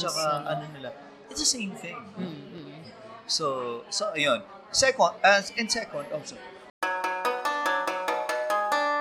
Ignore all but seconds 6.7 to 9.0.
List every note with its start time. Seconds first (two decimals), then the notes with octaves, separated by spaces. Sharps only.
6.83 F#3
7.04 F#3
7.25 B3
7.45 D4
7.66 F#3
7.87 F#3
8.08 B2
8.29 B2
8.50 G#3
8.72 D4